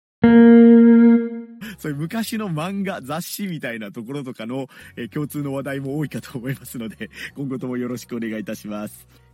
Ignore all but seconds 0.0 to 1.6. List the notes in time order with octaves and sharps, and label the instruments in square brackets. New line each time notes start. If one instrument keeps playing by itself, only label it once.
[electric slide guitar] A#3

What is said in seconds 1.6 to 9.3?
そういう昔の漫画、雑誌みたいなところとかの、えー、共通の話題も多いかと思いますので、今後ともよろしくお願いいたします。